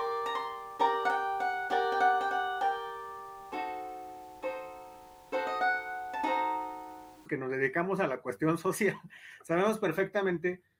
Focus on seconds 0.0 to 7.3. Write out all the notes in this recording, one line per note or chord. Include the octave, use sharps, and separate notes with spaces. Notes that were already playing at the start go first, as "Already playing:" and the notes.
Already playing: G4 A#4 D5 C6
A#5
C6
G4 A#4 D5 A#5
F#5
G5
F#5
G4 A#4 D5 F#5
G5
F#5
G5
F#5
G4 A#4 D5 G5
D#4 F#4 A4 C5
D#4 F#4 A4 C5
D#4 F#4 A4 C5 F#5
D#5
F#5
A5
D#4 F#4 A4 C5 A#5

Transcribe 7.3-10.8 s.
que nos dedicamos a la cuestión social, sabemos perfectamente